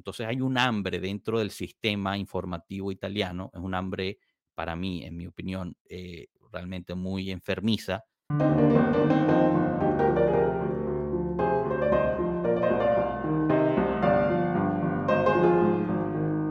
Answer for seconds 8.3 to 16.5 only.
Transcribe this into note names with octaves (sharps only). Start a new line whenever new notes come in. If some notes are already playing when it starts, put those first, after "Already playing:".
Already playing: D3
C4 D#4
D#2
A#3 D4
A#3
G1 C4
A#3 D4
D#3
C4
F2 C4 D#4
G1
D2 D#4 G4
G4 A#4
F3
A#4 D5
G#4
C3 G4 A#4
D2
D2
F3
C3 G#4 C5
D2
C5
D5
C2 C5 D#5
F3
A#2 A#4 D5
D5
C5 D#5
C2
D5 F5
C2
D#3
C3 C5 D#5
C2
G1 D5 F5
F3
G2
G1
G#1 C5 D#5
G#4 C5
F3
F4 G#4
G#2
G#1
D#3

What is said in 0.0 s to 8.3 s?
Entonces hay un hambre dentro del sistema informativo italiano, es un hambre para mí, en mi opinión, eh, realmente muy enfermiza